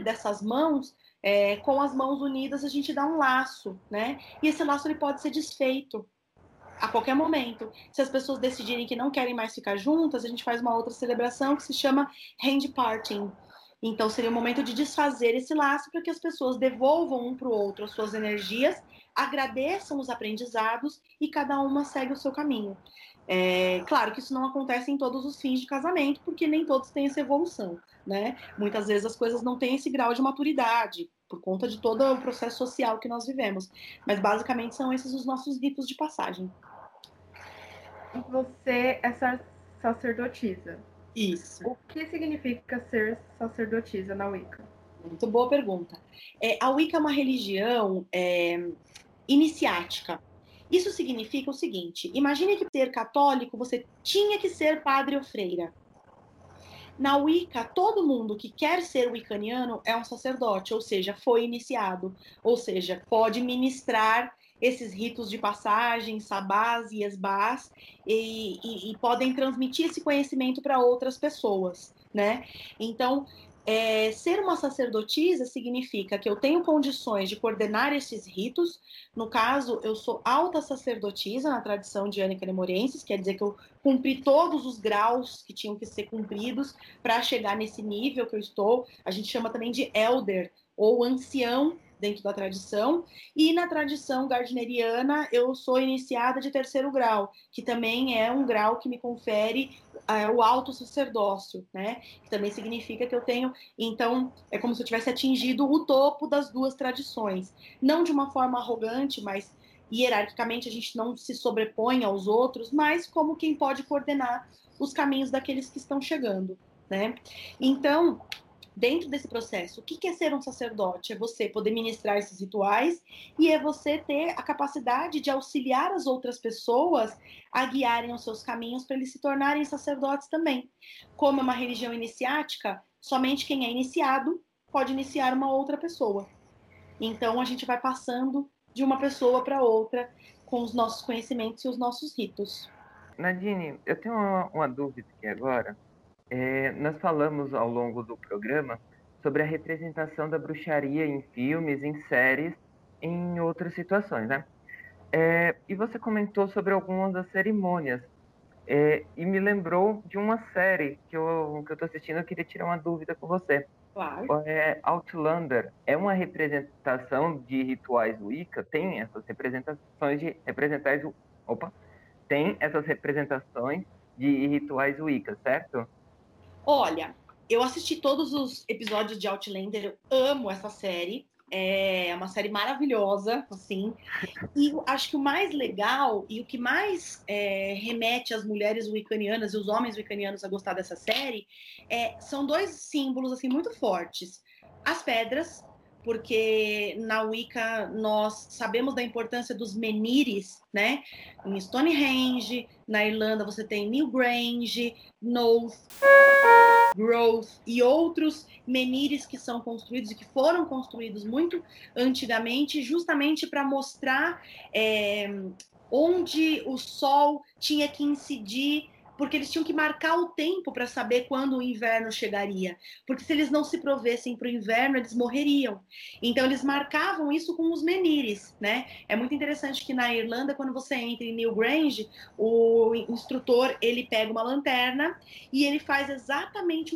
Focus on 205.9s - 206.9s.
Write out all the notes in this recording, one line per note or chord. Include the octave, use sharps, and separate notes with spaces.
C#5
A#4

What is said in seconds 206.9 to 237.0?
Growth e outros menires que são construídos e que foram construídos muito antigamente, justamente para mostrar é, onde o sol tinha que incidir porque eles tinham que marcar o tempo para saber quando o inverno chegaria. Porque se eles não se provessem para o inverno, eles morreriam. Então eles marcavam isso com os menires, né? É muito interessante que na Irlanda, quando você entra em Newgrange, o instrutor ele pega uma lanterna e ele faz exatamente